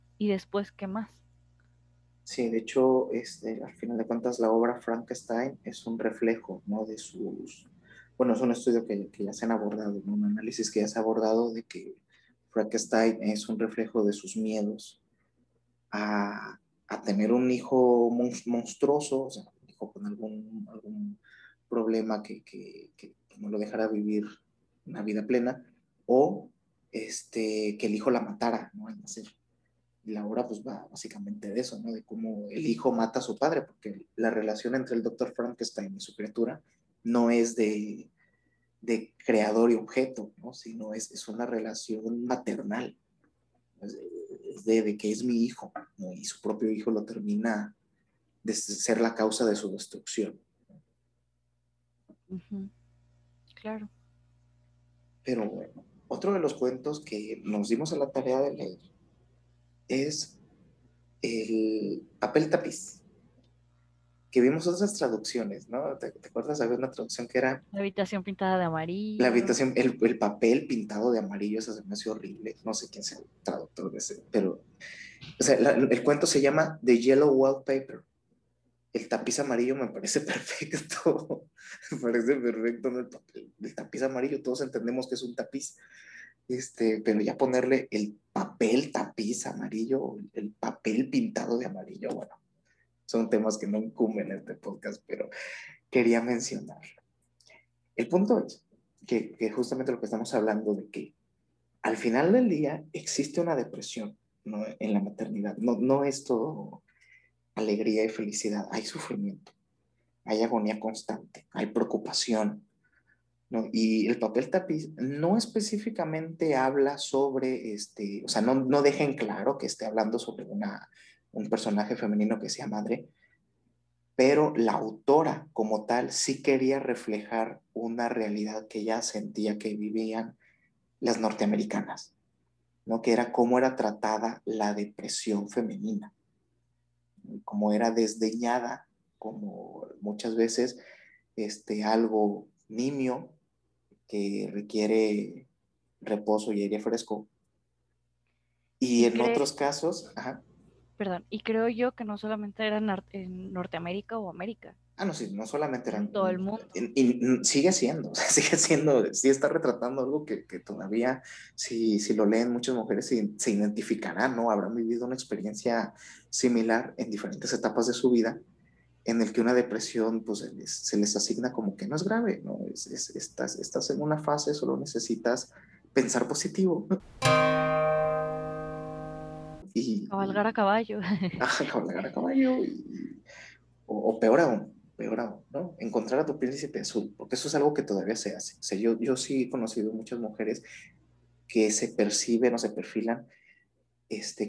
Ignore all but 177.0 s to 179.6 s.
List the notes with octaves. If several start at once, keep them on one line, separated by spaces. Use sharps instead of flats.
D#3 C4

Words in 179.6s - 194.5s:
y... Cabalgar a caballo. Ajá, cabalgar a caballo y, o, o peor aún, peor ¿no? Encontrar a tu príncipe azul, porque eso es algo que todavía se hace. O sea, yo, yo sí he conocido muchas mujeres que se perciben o se perfilan este,